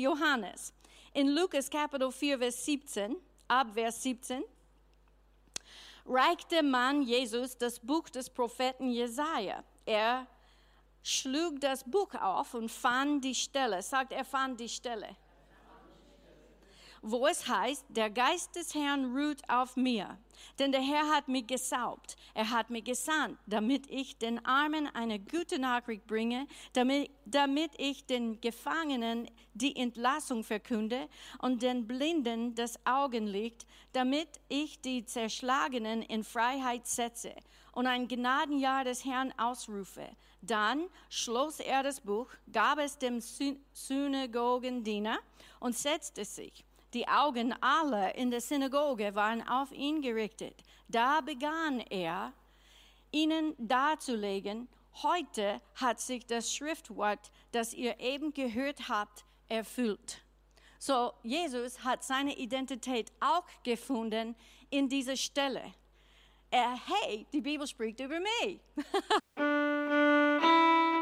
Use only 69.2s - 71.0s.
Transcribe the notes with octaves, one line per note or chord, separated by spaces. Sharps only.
D4
D4
E4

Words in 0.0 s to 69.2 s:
Johannes. In Lukas Kapitel 4, Vers 17, ab Vers 17, reicht der Mann Jesus das Buch des Propheten Jesaja. Er schlug das Buch auf und fand die Stelle. Sagt, er fand die Stelle. Wo es heißt, der Geist des Herrn ruht auf mir. Denn der Herr hat mich gesaubt, er hat mich gesandt, damit ich den Armen eine gute Nachricht bringe, damit, damit ich den Gefangenen die Entlassung verkünde und den Blinden das Augenlicht, damit ich die Zerschlagenen in Freiheit setze und ein Gnadenjahr des Herrn ausrufe. Dann schloss er das Buch, gab es dem Synagogendiener und setzte sich. Die Augen aller in der Synagoge waren auf ihn gerichtet. Da begann er, ihnen darzulegen, heute hat sich das Schriftwort, das ihr eben gehört habt, erfüllt. So, Jesus hat seine Identität auch gefunden in dieser Stelle. Er, hey, die Bibel spricht über mich.